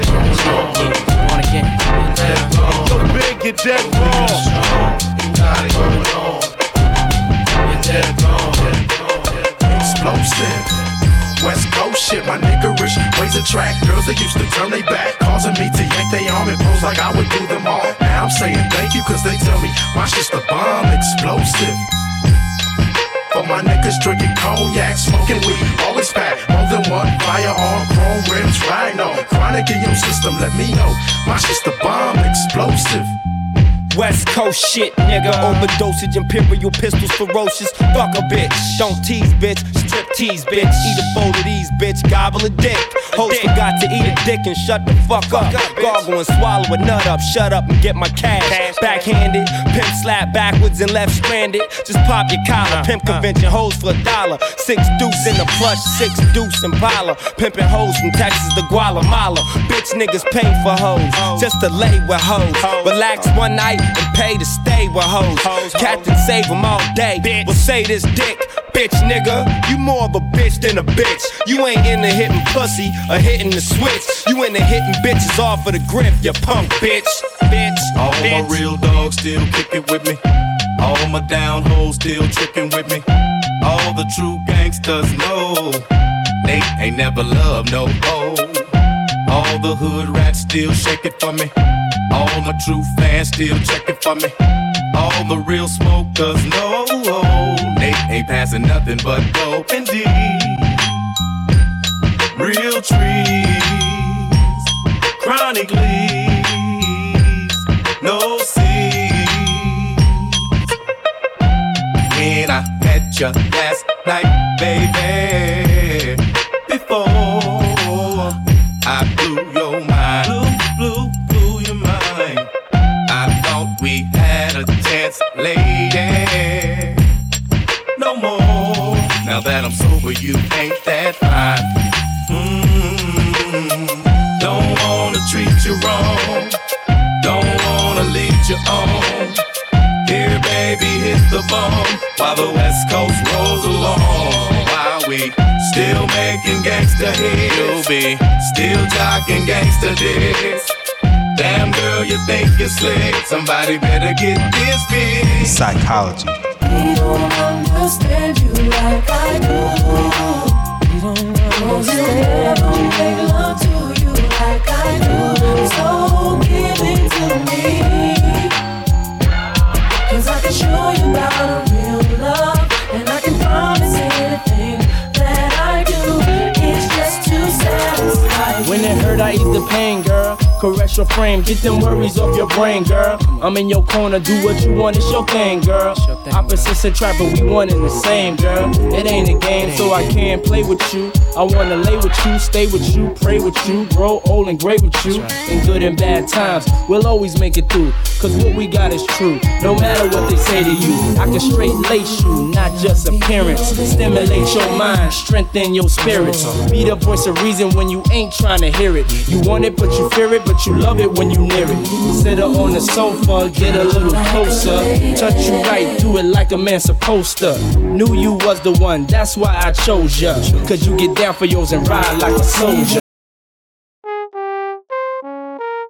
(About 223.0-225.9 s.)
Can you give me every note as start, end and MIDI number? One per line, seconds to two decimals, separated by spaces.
224.05 224.24 68
224.34 224.77 67
224.91 225.21 72
225.23 225.58 61
225.59 225.83 70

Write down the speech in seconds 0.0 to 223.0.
Yo, big, you're dead wrong. You got on. You're dead wrong. Explosive. West Coast shit, my ways attract girls that used to turn back, causing me to yank arm and like I would do them all. Now I'm saying thank you, cause they tell me my shit's the bomb, explosive. For my niggas drinking cognac, smoking weed, always pack more than one firearm, chrome rims, rhino. Chronic in your system, let me know. My shit's the bomb, explosive. West Coast shit, nigga. Overdosage, imperial pistols, ferocious. Fuck a bitch. Don't tease, bitch. Strip tease, bitch. Eat a bowl of these, bitch. Gobble a dick. Host forgot to eat a dick and shut the fuck up. Gargle and swallow a nut up. Shut up and get my cash. Backhanded, pimp slap backwards and left stranded. Just pop your collar. Pimp convention hoes for a dollar. Six deuce in the plush, six deuce in Impala. Pimping hoes from Texas to Guatemala. Bitch niggas pay for hoes just to lay with hoes. Relax one night and pay to stay with hoes. Captain save 'em all day. Will say this dick. Bitch nigga, you more of a bitch than a bitch. You ain't in the hitting pussy or hitting the switch. You in the hitting bitches off of the grip, you punk bitch. Bitch. All bitch. my real dogs still kicking with me. All my down hoes still tricking with me. All the true gangsters know they ain't never loved no hoe. All the hood rats still shake it for me. All my true fans still check it for me. All the real smokers know they ain't passing nothing but dope and D. Real trees, chronic leaves, no seeds. When I met you last night, baby, before you ain't that fine. Mm-hmm. Don't wanna treat you wrong. Don't wanna lead you on. Here, baby, hit the bomb while the West Coast rolls along. While we still making gangsta hits, you'll be still jocking gangsta dicks. Damn girl, you think you're slick? Somebody better get this bitch. Psychology. We don't understand you like I do. Understand. Don't make love to you like I do. So give to me. Cause I can show you a it hurt, I ease the pain, girl. Caress your frame, get them worries off your brain, girl. I'm in your corner, do what you want, it's your thing, girl. Opposites attract, but we one in the same, girl. It ain't a game, so I can't play with you. I wanna lay with you, stay with you, pray with you, grow old and great with you. In good and bad times, we'll always make it through. Cause what we got is true, no matter what they say to you. I can straight lace you, not just appearance. Stimulate your mind, strengthen your spirits. Be the voice of reason when you ain't trying to hear it. You want it, but you fear it, but you love it when you near it. Sit her on the sofa, get a little closer. Touch you right, do it like a man supposed to. Knew you was the one, that's why I chose ya. Cause you get down for yours and ride like a soldier.